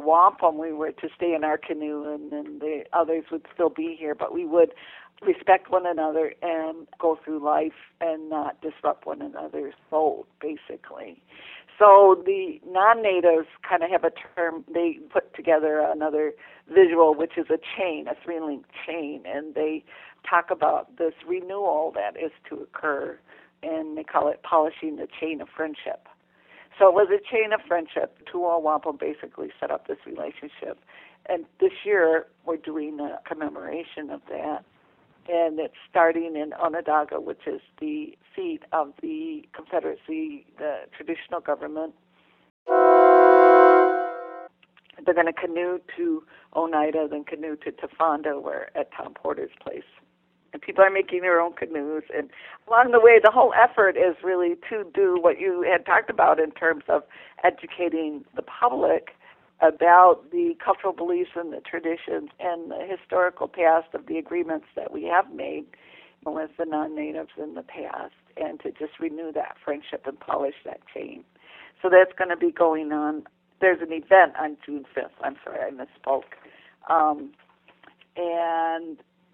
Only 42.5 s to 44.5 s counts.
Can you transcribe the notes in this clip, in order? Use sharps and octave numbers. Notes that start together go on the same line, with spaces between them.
E4 F#4 B4 C5 E5 F5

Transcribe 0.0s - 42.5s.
Wampum, we were to stay in our canoe, and then the others would still be here, but we would respect one another and go through life and not disrupt one another's soul, basically. So the non-natives kind of have a term. They put together another visual, which is a chain, a three-link chain, and they talk about this renewal that is to occur, and they call it polishing the chain of friendship. So it was a chain of friendship. Two Row Wampum basically set up this relationship. And this year, we're doing a commemoration of that. And it's starting in Onondaga, which is the seat of the Confederacy, the traditional government.